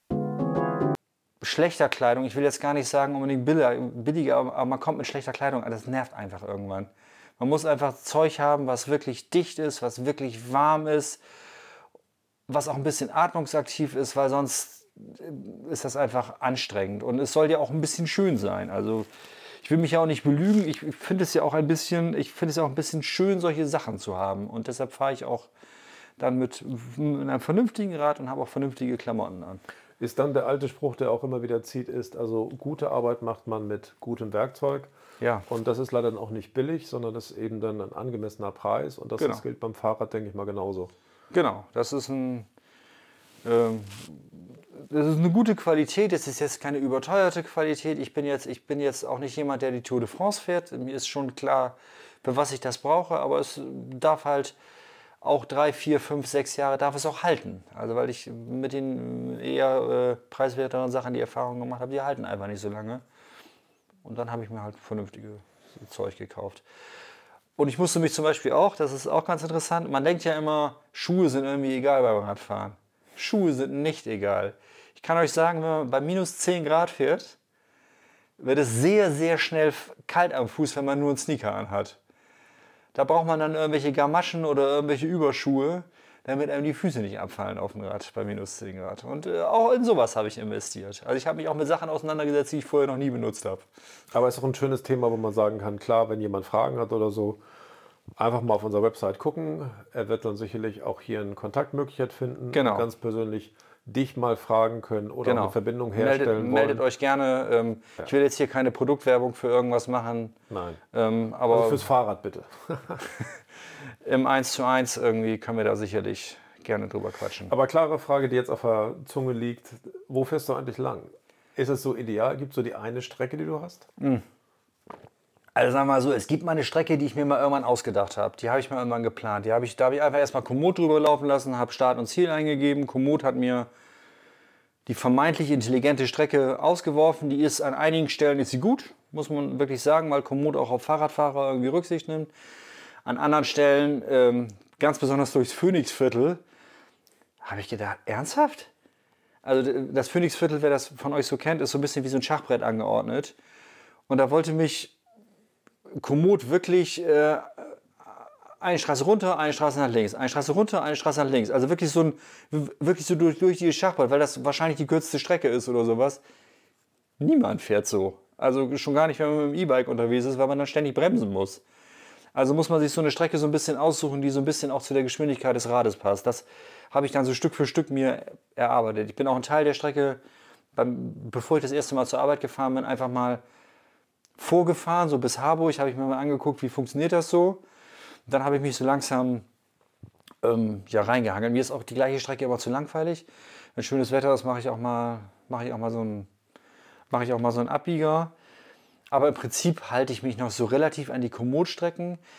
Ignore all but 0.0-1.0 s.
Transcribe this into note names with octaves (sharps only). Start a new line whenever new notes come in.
D3 G#3 B3 F4
E3 B3 C4 G#4 C#5
E4 F4 G#4 B4 C#5
D3 C#4 E4 F#4 G4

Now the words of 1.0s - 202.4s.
schlechter Kleidung, ich will jetzt gar nicht sagen unbedingt billiger, aber man kommt mit schlechter Kleidung, das nervt einfach irgendwann. Man muss einfach Zeug haben, was wirklich dicht ist, was wirklich warm ist, was auch ein bisschen atmungsaktiv ist, weil sonst ist das einfach anstrengend. Und es soll ja auch ein bisschen schön sein. Also ich will mich ja auch nicht belügen. Ich finde es ja auch ein bisschen, ich finde es ja auch ein bisschen schön, solche Sachen zu haben. Und deshalb fahre ich auch dann mit, einem vernünftigen Rad und habe auch vernünftige Klamotten an. Ist dann der alte Spruch, der auch immer wieder zieht, ist, also gute Arbeit macht man mit gutem Werkzeug. Ja. Und das ist leider dann auch nicht billig, sondern das ist eben dann ein angemessener Preis. Und das, genau. das gilt beim Fahrrad, denke ich mal, genauso. Genau, das ist ein, ähm, das ist eine gute Qualität, es ist jetzt keine überteuerte Qualität. Ich bin, jetzt, ich bin jetzt auch nicht jemand, der die Tour de France fährt. Mir ist schon klar, für was ich das brauche, aber es darf halt auch drei, vier, fünf, sechs Jahre darf es auch halten. Also weil ich mit den eher äh, preiswerteren Sachen die Erfahrung gemacht habe, die halten einfach nicht so lange. Und dann habe ich mir halt vernünftige Zeug gekauft. Und ich musste mich zum Beispiel auch, das ist auch ganz interessant, man denkt ja immer, Schuhe sind irgendwie egal beim Radfahren. Schuhe sind nicht egal. Ich kann euch sagen, wenn man bei minus 10 Grad fährt, wird es sehr, sehr schnell kalt am Fuß, wenn man nur einen Sneaker anhat. Da braucht man dann irgendwelche Gamaschen oder irgendwelche Überschuhe, damit einem die Füße nicht abfallen auf dem Rad bei minus 10 Grad. Und äh, auch in sowas habe ich investiert. Also ich habe mich auch mit Sachen auseinandergesetzt, die ich vorher noch nie benutzt habe. Aber es ist auch ein schönes Thema, wo man sagen kann, klar, wenn jemand Fragen hat oder so, einfach mal auf unserer Website gucken. Er wird dann sicherlich auch hier eine Kontaktmöglichkeit finden. Genau. Ganz persönlich dich mal fragen können oder genau. eine Verbindung herstellen meldet, wollen. Meldet euch gerne. Ähm, ja. Ich will jetzt hier keine Produktwerbung für irgendwas machen. Nein. Ähm, aber also fürs Fahrrad bitte. Im 1 zu 1 irgendwie können wir da sicherlich gerne drüber quatschen. Aber klare Frage, die jetzt auf der Zunge liegt. Wo fährst du eigentlich lang? Ist es so ideal? Gibt es so die eine Strecke, die du hast? Mhm. Also sagen wir mal so, es gibt mal eine Strecke, die ich mir mal irgendwann ausgedacht habe. Die habe ich mir irgendwann geplant. Die habe ich, da habe ich einfach erstmal Komoot drüber laufen lassen, habe Start und Ziel eingegeben. Komoot hat mir die vermeintlich intelligente Strecke ausgeworfen. Die ist an einigen Stellen ist sie gut, muss man wirklich sagen, weil Komoot auch auf Fahrradfahrer irgendwie Rücksicht nimmt. An anderen Stellen, ähm, ganz besonders durchs Phoenixviertel, habe ich gedacht, ernsthaft? Also das Phoenixviertel, wer das von euch so kennt, ist so ein bisschen wie so ein Schachbrett angeordnet. Und da wollte mich Komoot wirklich äh, eine Straße runter, eine Straße nach links, eine Straße runter, eine Straße nach links. Also wirklich so ein wirklich so durch, durch die Schachbahn, weil das wahrscheinlich die kürzeste Strecke ist oder sowas. Niemand fährt so. Also schon gar nicht, wenn man mit dem E-Bike unterwegs ist, weil man dann ständig bremsen muss. Also muss man sich so eine Strecke so ein bisschen aussuchen, die so ein bisschen auch zu der Geschwindigkeit des Rades passt. Das habe ich dann so Stück für Stück mir erarbeitet. Ich bin auch ein Teil der Strecke, beim, bevor ich das erste Mal zur Arbeit gefahren bin, einfach mal vorgefahren, so bis Harburg, habe ich mir mal angeguckt, wie funktioniert das so. dann habe ich mich so langsam ähm, ja, reingehangelt. Mir ist auch die gleiche Strecke immer zu langweilig. Wenn schönes Wetter ist, mache ich auch mal, mache ich auch mal so ein, mache ich auch mal so einen Abbieger. Aber im Prinzip halte ich mich noch so relativ an die Komoot-Strecken.